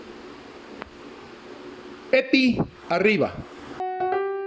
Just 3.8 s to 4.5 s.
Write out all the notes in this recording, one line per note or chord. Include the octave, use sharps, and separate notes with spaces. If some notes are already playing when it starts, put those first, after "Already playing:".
Already playing: F#4
F#4
G4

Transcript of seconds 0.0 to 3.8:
Epi, arriba,